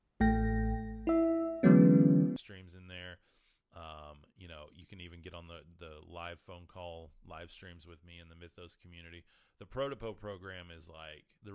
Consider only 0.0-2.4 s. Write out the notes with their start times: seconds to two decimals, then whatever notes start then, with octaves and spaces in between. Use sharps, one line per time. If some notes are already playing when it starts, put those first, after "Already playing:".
0.20 A1 A3 G5 A#6
1.07 E4 E5
1.63 D3 E3 F#3 G#3 B3 C#4